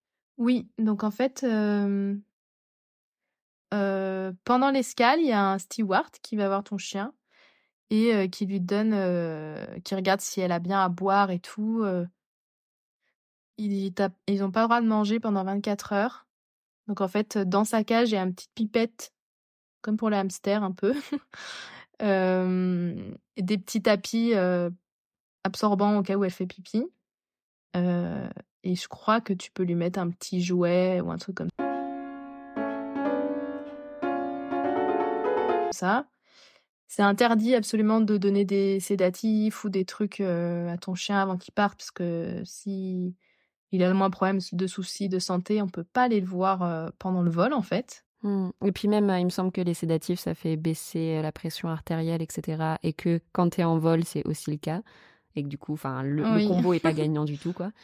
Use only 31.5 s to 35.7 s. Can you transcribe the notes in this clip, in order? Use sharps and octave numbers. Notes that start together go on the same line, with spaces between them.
C#4 F4
A3 C#4
C#4
B3 D4
C#4 F4
C#4 F4
D4 F#4
F#4 A4
F4 G#4
F#4 A4
G#4 B4
F#4 A4
F4 G#4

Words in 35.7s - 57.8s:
ça c'est interdit absolument de donner des sédatifs ou des trucs euh, à ton chien avant qu'il parte parce que si il a le moins de problèmes de soucis de santé, on peut pas aller le voir euh, pendant le vol en fait. Hmm. Et puis même, il me semble que les sédatifs, ça fait baisser la pression artérielle, etc. Et que quand tu es en vol, c'est aussi le cas. Et que du coup, enfin, le, combo est pas gagnant du tout, quoi.